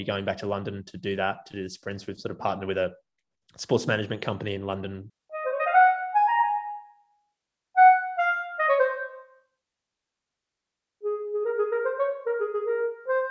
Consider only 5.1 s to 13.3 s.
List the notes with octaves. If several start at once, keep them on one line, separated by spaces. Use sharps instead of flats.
D#5
C5
C#5
D#5
F5
F#5
G#5
A#5
G#5
F#5
F5
D#5
C#5
C5
G#4
G#4
A#4
G#4
A#4
C5
C#5
A#4
G#4
G#4
A#4
C5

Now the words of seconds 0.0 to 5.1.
going back to London to do that, to do the sprints. We've sort of partnered with a sports management company in London